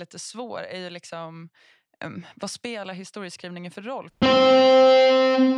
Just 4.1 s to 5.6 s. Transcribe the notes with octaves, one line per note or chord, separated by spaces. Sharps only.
C4 C5